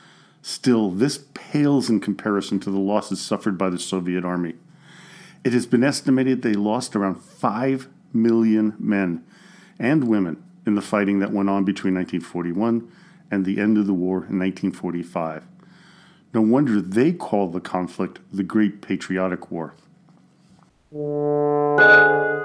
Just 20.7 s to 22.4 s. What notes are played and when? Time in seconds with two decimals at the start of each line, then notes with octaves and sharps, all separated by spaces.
20.95 D3
21.78 G#4 C5 D#5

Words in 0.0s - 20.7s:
Still, this pales in comparison to the losses suffered by the Soviet army. It has been estimated they lost around 5 million men and women in the fighting that went on between 1941 and the end of the war in 1945. No wonder they call the conflict the Great Patriotic War.